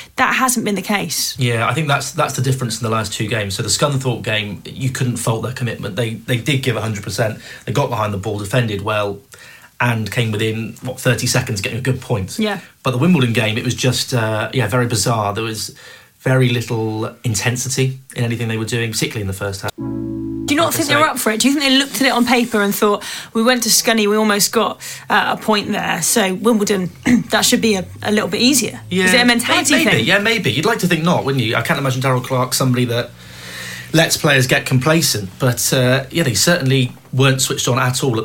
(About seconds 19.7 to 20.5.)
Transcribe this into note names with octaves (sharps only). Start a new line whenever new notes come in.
C#2 B2 A3 C#4 E4